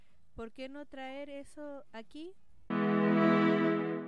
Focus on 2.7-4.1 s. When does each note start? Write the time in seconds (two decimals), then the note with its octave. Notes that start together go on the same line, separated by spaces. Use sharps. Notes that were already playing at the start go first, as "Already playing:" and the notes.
Already playing: E3 G#3 B3
3.11 E4